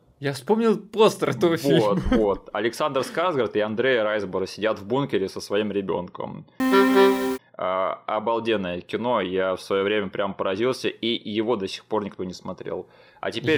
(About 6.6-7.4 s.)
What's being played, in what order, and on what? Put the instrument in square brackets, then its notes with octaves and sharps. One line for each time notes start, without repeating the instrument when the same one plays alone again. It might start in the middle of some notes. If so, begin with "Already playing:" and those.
Already playing: [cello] C4
[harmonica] G3
G3